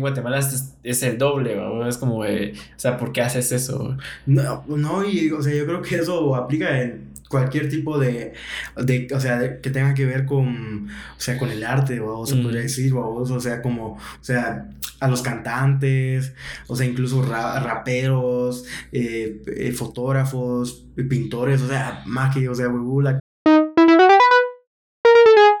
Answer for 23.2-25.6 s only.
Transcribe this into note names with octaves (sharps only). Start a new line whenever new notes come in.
D#4
E4
E4
F#4
G4
B4
B4
A#4
A#4
A4
G#4